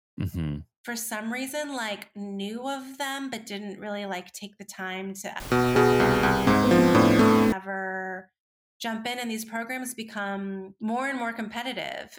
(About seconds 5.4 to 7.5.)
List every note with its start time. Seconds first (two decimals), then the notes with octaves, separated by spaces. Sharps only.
5.52 B2
5.75 B2 G#4 B4
6.00 C2
6.23 C2
6.47 G#2 C4
6.63 B3
6.71 F3
6.78 C4
6.95 A2 B3 D4
7.19 A3 C4 E4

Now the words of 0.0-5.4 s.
hmm for some reason like knew of them but didn't really like take the time to